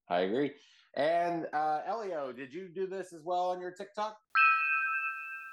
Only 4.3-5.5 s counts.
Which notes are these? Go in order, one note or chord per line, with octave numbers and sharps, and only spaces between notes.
E6 G6 D#7 E7